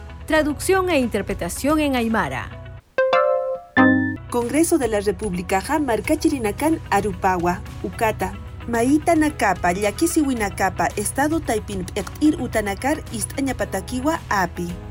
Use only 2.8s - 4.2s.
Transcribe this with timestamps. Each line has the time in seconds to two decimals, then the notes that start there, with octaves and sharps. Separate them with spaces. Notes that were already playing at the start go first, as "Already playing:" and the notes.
2.98 C5
3.13 C5 D5 F5 E6
3.77 G2 C4 D#4 A6